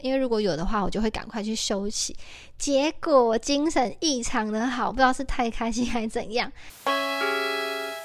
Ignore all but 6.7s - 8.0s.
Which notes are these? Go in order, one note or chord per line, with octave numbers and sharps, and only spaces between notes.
C#4 E5 G#5
G4 G#4 F6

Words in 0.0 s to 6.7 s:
因为如果有的话，我就会赶快去休息。结果精神异常的好，不知道是太开心还是怎样。